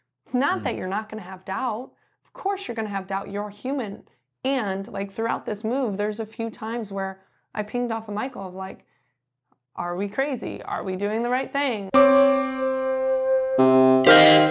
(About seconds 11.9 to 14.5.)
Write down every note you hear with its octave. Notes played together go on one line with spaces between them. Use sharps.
C4 C#5 D6
C5
C3
D#3 G4 C5 D#5 F5 F6 G6